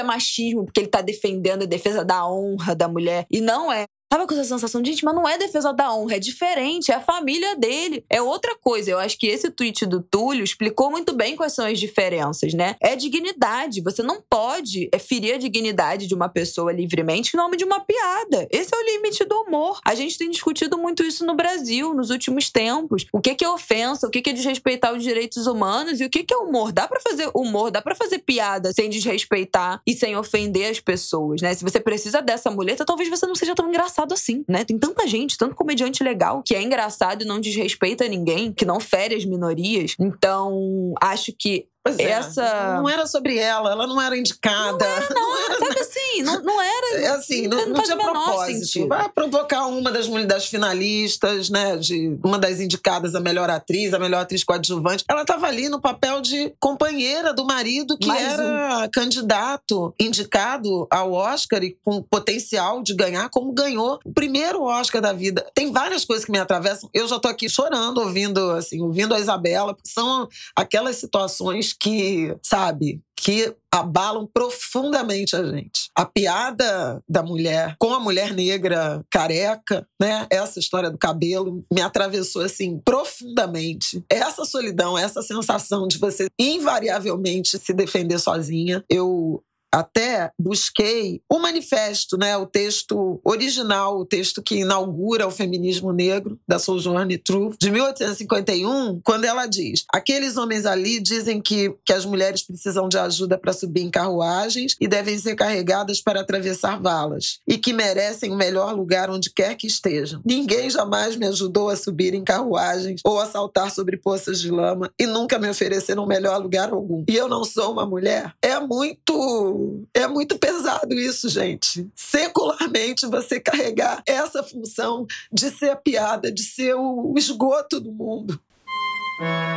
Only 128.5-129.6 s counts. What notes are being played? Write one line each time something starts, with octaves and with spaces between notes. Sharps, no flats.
C6
E3 C#5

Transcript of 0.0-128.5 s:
machismo, porque ele tá defendendo a defesa da honra da mulher. E não é. Tava com essa sensação gente, mas não é defesa da honra, é diferente, é a família dele. É outra coisa. Eu acho que esse tweet do Túlio explicou muito bem quais são as diferenças, né? É dignidade. Você não pode é, ferir a dignidade de uma pessoa livremente em nome de uma piada. Esse é o limite do humor. A gente tem discutido muito isso no Brasil nos últimos tempos. O que é ofensa, o que é desrespeitar os direitos humanos e o que é humor. Dá para fazer humor, dá para fazer piada sem desrespeitar e sem ofender as pessoas, né? Se você precisa dessa muleta, talvez você não seja tão engraçado engraçado assim, né? Tem tanta gente, tanto comediante legal, que é engraçado e não desrespeita ninguém, que não fere as minorias. Então, acho que Pois é, essa. Não era sobre ela, ela não era indicada. Não era, não, não era, sabe assim? Não, não era. É assim, não, não, não tinha propósito. Sentido. Vai provocar uma das, das finalistas, né? De uma das indicadas a melhor atriz, a melhor atriz coadjuvante. Ela estava ali no papel de companheira do marido que Mais era um. candidato, indicado ao Oscar e com potencial de ganhar, como ganhou o primeiro Oscar da vida. Tem várias coisas que me atravessam. Eu já tô aqui chorando, ouvindo, assim, ouvindo a Isabela, porque são aquelas situações que, sabe, que abalam profundamente a gente. A piada da mulher com a mulher negra careca, né? Essa história do cabelo me atravessou assim profundamente. Essa solidão, essa sensação de você invariavelmente se defender sozinha. Eu até busquei o manifesto, né, o texto original, o texto que inaugura o feminismo negro da Sojourner Truth, de 1851, quando ela diz: aqueles homens ali dizem que, que as mulheres precisam de ajuda para subir em carruagens e devem ser carregadas para atravessar valas e que merecem o melhor lugar onde quer que estejam. Ninguém jamais me ajudou a subir em carruagens ou a saltar sobre poças de lama e nunca me ofereceram melhor lugar algum. E eu não sou uma mulher. É muito é muito pesado isso, gente. Secularmente, você carregar essa função de ser a piada, de ser o esgoto do mundo